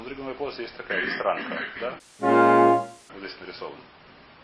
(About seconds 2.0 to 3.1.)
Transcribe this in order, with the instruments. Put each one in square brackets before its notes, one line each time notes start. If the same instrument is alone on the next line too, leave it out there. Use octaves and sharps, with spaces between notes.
[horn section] A#2 G#3 C#4 F4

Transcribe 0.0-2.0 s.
Внутри грудной полости есть такая есть ранка, да?